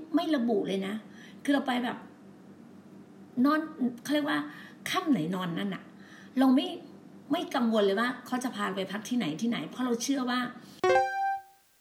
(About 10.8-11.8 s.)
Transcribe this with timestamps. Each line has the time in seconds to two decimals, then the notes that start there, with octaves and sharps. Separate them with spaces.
10.84 F#4
10.89 C5
10.95 G5